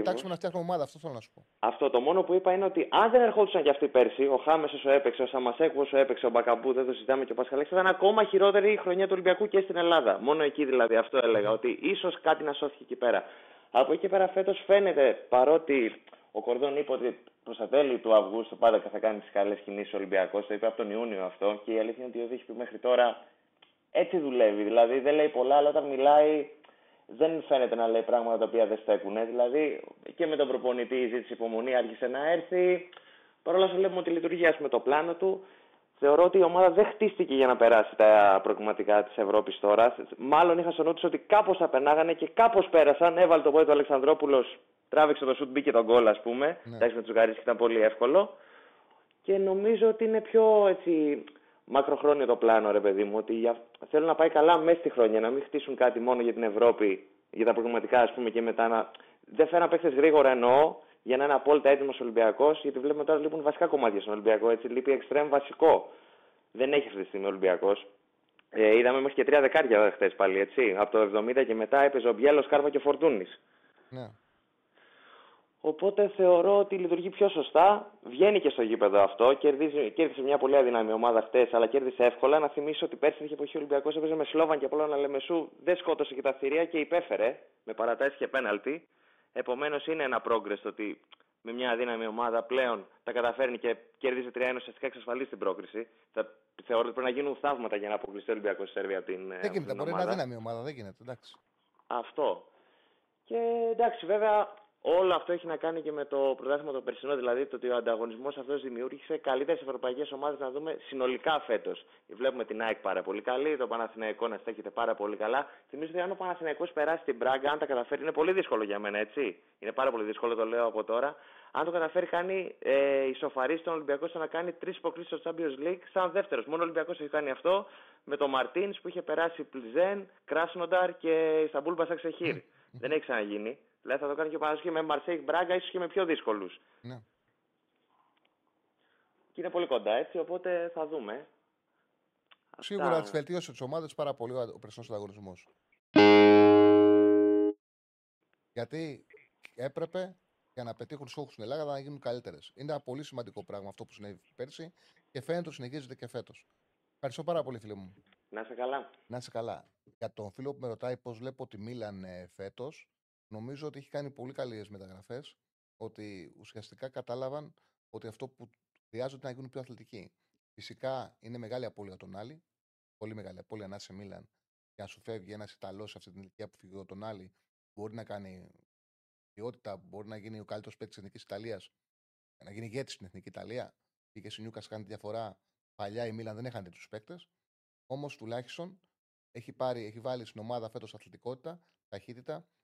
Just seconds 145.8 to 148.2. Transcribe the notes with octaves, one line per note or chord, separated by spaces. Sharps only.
D#4 G#4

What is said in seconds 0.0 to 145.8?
κοιτάξουμε να φτιάχνουμε ομάδα. Αυτό θέλω να σου πω. Αυτό το μόνο που είπα είναι ότι αν δεν ερχόντουσαν κι αυτοί πέρσι, ο Χάμε όσο έπαιξε, ο Σαμασέκου όσο έπαιξε, ο Μπακαμπού, δεν το συζητάμε και ο Πασχαλέξ, θα ήταν ακόμα χειρότερη η χρονιά του Ολυμπιακού και στην Ελλάδα. Μόνο εκεί δηλαδή αυτό έλεγα, ότι ίσως κάτι να σώθηκε εκεί πέρα. Από εκεί και πέρα φέτος φαίνεται, παρότι ο Κορδόν είπε ότι προς τα τέλη του Αυγούστου πάντα θα κάνει τις καλές κινήσεις ο Ολυμπιακός, το είπε από τον Ιούνιο αυτό και η αλήθεια είναι ότι ο Δίχη μέχρι τώρα έτσι δουλεύει. Δηλαδή δεν λέει πολλά, αλλά όταν μιλάει δεν φαίνεται να λέει πράγματα τα οποία δεν στέκουν. Δηλαδή και με τον προπονητή η ζήτηση υπομονή άρχισε να έρθει. Παρ' όλα αυτά βλέπουμε ότι λειτουργεί ας πούμε, το πλάνο του. Θεωρώ ότι η ομάδα δεν χτίστηκε για να περάσει τα προγραμματικά της Ευρώπης τώρα. Μάλλον είχα στο νου της ότι κάπως θα περνάγανε και κάπως πέρασαν. Έβαλε το πόδι του Αλεξανδρόπουλος, τράβηξε το σουτ, μπήκε τον γκολ, ας πούμε. Ναι. Εντάξει, με τους Γαρίσκη ήταν πολύ εύκολο. Και νομίζω ότι είναι πιο έτσι, μακροχρόνιο το πλάνο, ρε παιδί μου. Ότι για... θέλουν να πάει καλά μέσα στη χρονιά, να μην χτίσουν κάτι μόνο για την Ευρώπη, για τα προκριματικά, ας πούμε, και μετά να. Δεν φέραν παίχτες γρήγορα εννοώ, για να είναι απόλυτα έτοιμος Ολυμπιακός, γιατί βλέπουμε τώρα λείπουν βασικά κομμάτια στον Ολυμπιακό. Έτσι, λείπει εξτρέμ βασικό. Δεν έχει αυτή τη στιγμή ο Ολυμπιακός. Ε, είδαμε μέχρι και τρία δεκάρια χθες πάλι, έτσι. Από το 70 και μετά έπαιζε ο Μπιέλ, ο Σκάρπα και Φορτούνης. Ναι. Οπότε θεωρώ ότι λειτουργεί πιο σωστά. Βγαίνει και στο γήπεδο αυτό. Κερδίζει, κέρδισε μια πολύ αδύναμη ομάδα χτες, αλλά κέρδισε εύκολα. Να θυμίσω ότι πέρσι είχε εποχή ο Ολυμπιακός έπαιζε με Σλόβαν και Απόλλωνα Λεμεσού. Δεν σκότωσε και τα θηρία και υπέφερε με παρατάσεις και πέναλτι. Επομένως είναι ένα progress το ότι με μια αδύναμη ομάδα πλέον τα καταφέρνει και κερδίζει 3-1 ουσιαστικά εξασφαλίζει την πρόκριση. Θα, θεωρώ ότι πρέπει να γίνουν θαύματα για να αποκλειστεί ο Ολυμπιακός στη Σερβία από την, Δεν ε, από γίνεται. την Μπορεί να ομάδα. είναι αδύναμη ομάδα. Δεν γίνεται. Εντάξει. Αυτό. Και εντάξει, βέβαια, όλο αυτό έχει να κάνει και με το πρωτάθλημα το περσινό, δηλαδή το ότι ο ανταγωνισμός αυτός δημιούργησε καλύτερες ευρωπαϊκές ομάδες να δούμε συνολικά φέτος. Βλέπουμε την ΑΕΚ πάρα πολύ καλή, το Παναθηναϊκό να στέκεται πάρα πολύ καλά. Θυμίζω ότι αν ο Παναθηναϊκός περάσει την Μπράγκα, αν τα καταφέρει, είναι πολύ δύσκολο για μένα, έτσι. Είναι πάρα πολύ δύσκολο, το λέω από τώρα. Αν το καταφέρει, κάνει ε, ισοφαρή στον Ολυμπιακό στο να κάνει τρεις υποκλήσει στο Champions League σαν δεύτερος. Μόνο ο Ολυμπιακός έχει κάνει αυτό με τον Μαρτίνς που είχε περάσει Πλιζέν, Κράσνονταρ και Ισταμπούλ Μπασαξεχήρ. Δεν έχει ξαναγίνει. Δηλαδή θα το κάνει και ο Παναθηναϊκός και με Μαρσέικ Μπράγκα, ίσως και με πιο δύσκολους. Ναι. Και είναι πολύ κοντά έτσι, οπότε θα δούμε. Σίγουρα Αυτά. τις βελτίωσες τις ομάδες πάρα πολύ ο περσινός ανταγωνισμός.